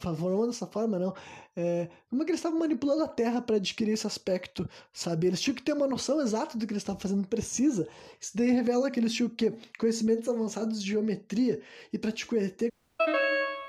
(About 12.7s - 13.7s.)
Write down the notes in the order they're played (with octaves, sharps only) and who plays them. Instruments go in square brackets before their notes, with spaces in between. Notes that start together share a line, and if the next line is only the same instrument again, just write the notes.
[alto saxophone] E5
D#4
C#5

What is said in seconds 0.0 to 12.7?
Formando essa forma, não. É, como é que eles estavam manipulando a Terra para adquirir esse aspecto, sabe? Eles tinham que ter uma noção exata do que eles estavam fazendo precisa. Isso daí revela que eles tinham que conhecimentos avançados de geometria e para te ter